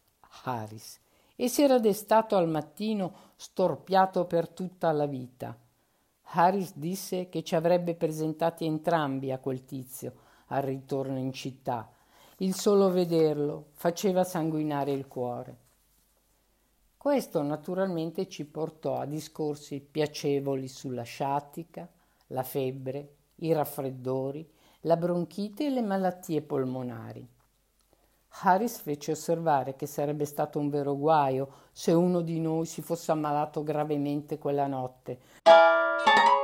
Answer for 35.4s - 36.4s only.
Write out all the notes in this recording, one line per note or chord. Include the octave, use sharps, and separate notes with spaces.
E4 G4 A#4 D5 G#5
G#4 C#5 A5
A#5
B5